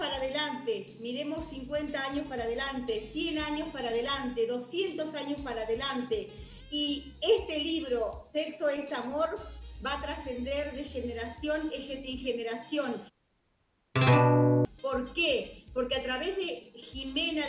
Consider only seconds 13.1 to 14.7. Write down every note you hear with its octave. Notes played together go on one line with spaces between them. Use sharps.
C3
C4
B2
D4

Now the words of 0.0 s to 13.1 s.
para adelante, miremos 50 años para adelante, 100 años para adelante, 200 años para adelante. Y este libro, Sexo es Amor, va a trascender de generación en generación.